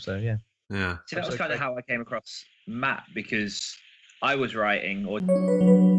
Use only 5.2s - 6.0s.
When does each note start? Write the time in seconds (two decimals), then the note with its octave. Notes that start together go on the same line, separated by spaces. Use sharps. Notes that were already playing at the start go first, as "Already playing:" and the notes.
Already playing: F#3
5.29 C#5
5.36 D4
5.48 B4
5.61 F#3
5.67 B4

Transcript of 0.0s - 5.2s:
So yeah. Yeah. So that was So kind of how I came across Matt because I was writing or